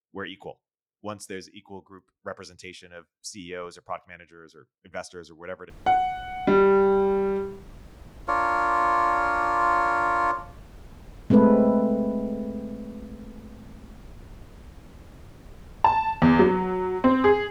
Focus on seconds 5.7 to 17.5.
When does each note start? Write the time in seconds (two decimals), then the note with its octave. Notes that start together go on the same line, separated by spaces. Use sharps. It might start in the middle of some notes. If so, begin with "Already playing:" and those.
5.86 F#5
6.47 G3
8.28 D4 F4 A#4 C#5
11.30 G#3 A3 C4 A4 B4
15.84 A5
16.22 E2
16.39 F#3
17.04 C4
17.24 G#4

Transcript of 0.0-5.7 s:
we're equal, once there's equal group representation of CEOs or product managers or investors or whatever it